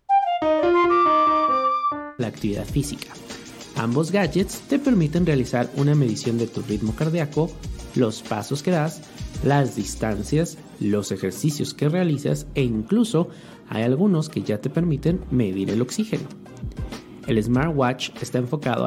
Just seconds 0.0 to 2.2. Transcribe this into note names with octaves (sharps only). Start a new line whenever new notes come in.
G5
G5
F5
D#4 D#5
D5
F4
C6
F4
D6
D#4
D#4
C4
D4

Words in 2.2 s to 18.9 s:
la actividad física. Ambos gadgets te permiten realizar una medición de tu ritmo cardíaco, los pasos que das, las distancias, los ejercicios que realizas e incluso hay algunos que ya te permiten medir el oxígeno. El smartwatch está enfocado